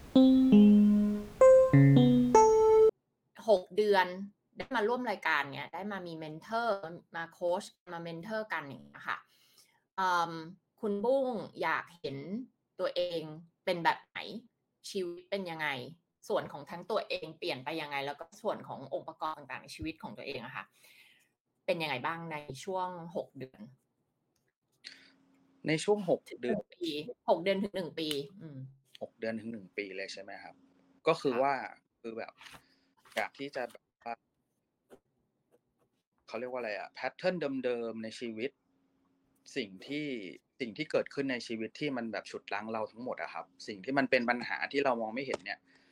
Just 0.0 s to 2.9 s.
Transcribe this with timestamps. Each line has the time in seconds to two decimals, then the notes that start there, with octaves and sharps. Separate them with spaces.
0.16 C4
0.52 G#3
1.41 C5
1.73 C#3
1.96 B3
2.35 A4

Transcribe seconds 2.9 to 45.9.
หกเดือน ได้มาร่วมรายการเนี้ยได้มามี mentor มาโค้ชมา mentor กันอย่างเงี้ยค่ะ คุณบุ้งอยากเห็นตัวเองเป็นแบบไหนชีวิตเป็นยังไงส่วนของทั้งตัวเองเปลี่ยนไปยังไง แล้วก็ส่วนขององค์ประกอบต่างๆในชีวิตของตัวเองอะค่ะเป็นยังไงบ้างในช่วงหกเดือนในช่วงหกเดือนปีหกเดือนถึงหนึ่งปีอืมหกเดือนถึงหนึ่งปีเลยใช่ไหมครับก็คือว่าคือแบบอยากที่จะแบบว่าเขาเรียกว่าอะไรอะแพทเทิร์นเดิมๆในชีวิตสิ่งที่สิ่งที่เกิดขึ้นในชีวิตที่มันแบบฉุดลั้งเราทั้งหมดอะครับ สิ่งที่มันเป็นปัญหาที่เรามองไม่เห็นเนี่ย